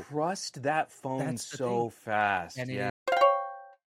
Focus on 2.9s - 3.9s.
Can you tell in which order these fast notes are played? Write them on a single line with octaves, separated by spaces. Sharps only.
C5 F5 G5 C#5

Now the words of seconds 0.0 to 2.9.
trust that phone so thing. fast, and yeah.